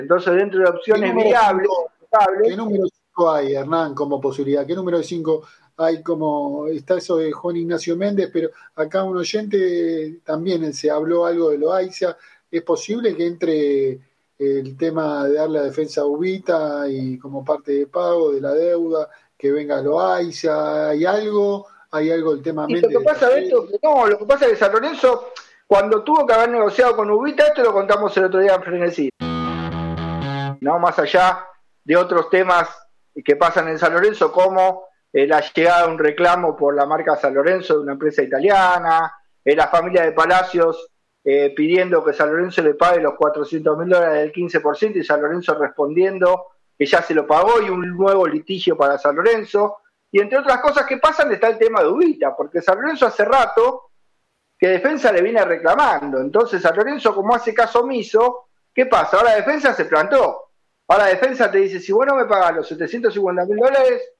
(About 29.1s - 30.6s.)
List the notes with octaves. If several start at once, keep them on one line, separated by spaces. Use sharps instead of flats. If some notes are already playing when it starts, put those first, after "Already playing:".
E2 B3
E2
E2
E2
C#3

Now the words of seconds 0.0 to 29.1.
Entonces, dentro de opciones viables, ¿Qué número 5 hay, Hernán, como posibilidad? ¿Qué número 5 hay como, está eso de Juan Ignacio Méndez, pero acá un oyente también se habló algo de Loaiza, ¿es posible que entre el tema de dar la defensa a Ubita y como parte de pago de la deuda, que venga Loaiza, ¿hay algo? ¿Hay algo del tema Méndez? Lo que pasa, Beto, no, lo que pasa es que San Lorenzo, cuando tuvo que haber negociado con Ubita, esto lo contamos el otro día en Frenesí,